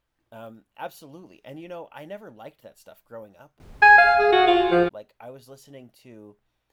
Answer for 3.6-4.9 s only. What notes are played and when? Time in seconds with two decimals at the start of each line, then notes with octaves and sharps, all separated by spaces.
3.82 G#5
3.98 F5
4.19 G#4
4.32 F#4
4.47 F4
4.71 F3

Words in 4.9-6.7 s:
Like, I was listening to,